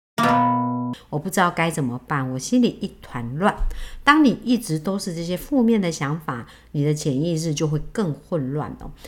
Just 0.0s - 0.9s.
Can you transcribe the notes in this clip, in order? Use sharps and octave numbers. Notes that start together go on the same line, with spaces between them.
A#3
B2
B3